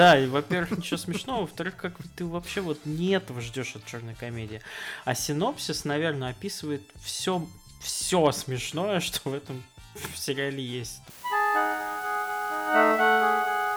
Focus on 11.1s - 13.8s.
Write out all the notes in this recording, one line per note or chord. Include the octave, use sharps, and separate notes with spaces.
B5
G#4 A5
D#4 F#5
G#4
G#4
G#4
D#4
A3 E5
A3 F#5
G#4
G#4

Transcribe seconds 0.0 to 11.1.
Да, и во-первых, ничего смешного, во-вторых, как ты вообще вот не этого ждешь от черной комедии. А синопсис, наверное, описывает все, все смешное, что в этом в сериале есть.